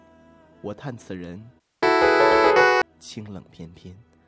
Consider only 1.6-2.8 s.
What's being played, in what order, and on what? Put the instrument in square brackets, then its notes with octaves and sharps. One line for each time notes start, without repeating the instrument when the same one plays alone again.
[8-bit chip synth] E4 [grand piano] F#4 A4
[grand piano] G#4 B4
A4 C#5
A4 C#5
G#4 B4
[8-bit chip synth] F#4 [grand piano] G#4 B4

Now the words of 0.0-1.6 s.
我叹此人